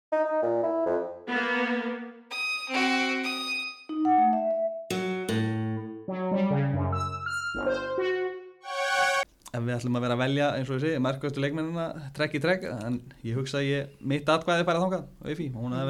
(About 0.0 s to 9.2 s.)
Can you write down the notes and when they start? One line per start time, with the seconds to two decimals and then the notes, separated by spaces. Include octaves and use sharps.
0.12 D#4
0.25 D#4
0.42 A#2
0.63 E4
0.86 F2
1.28 A#3 B3
2.31 D#6
2.69 C4 F#4
3.23 D#6
3.89 D#4
4.05 F#5
4.18 A3
4.33 E5
4.51 E5
4.90 F#3
5.29 A2
6.08 F#3
6.31 G3
6.50 C#3
6.73 F#2
6.92 E6
7.26 F6
7.54 G1
7.66 C5
7.98 F#4
8.60 C#5 F#5 G5 C#6